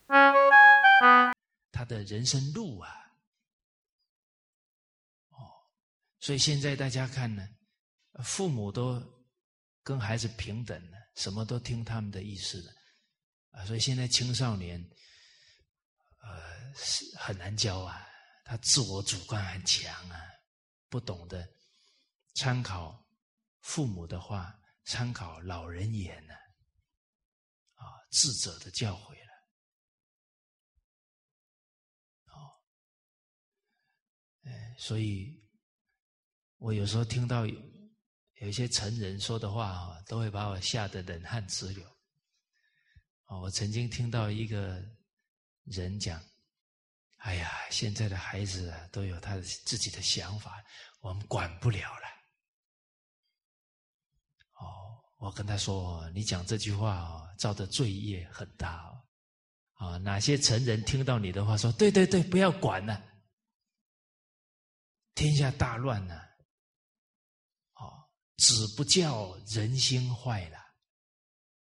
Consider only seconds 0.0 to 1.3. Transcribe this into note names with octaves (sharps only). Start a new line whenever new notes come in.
C#4
C#5
G#5
G5
B3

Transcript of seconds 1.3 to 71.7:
他的人生路啊。哦，所以现在大家看呢，父母都跟孩子平等了，什么都听他们的意思了啊。所以现在青少年，呃，是很难教啊，他自我主观很强啊，不懂得。参考父母的话，参考老人言呢，啊，智者的教诲了，哦，哎，所以我有时候听到有有一些成人说的话啊，都会把我吓得冷汗直流。哦，我曾经听到一个人讲：“哎呀，现在的孩子啊，都有他自己的想法，我们管不了了。”我跟他说：“你讲这句话哦，造的罪业很大哦。啊，哪些成人听到你的话说，对对对，不要管了，天下大乱了。哦，子不教，人心坏了；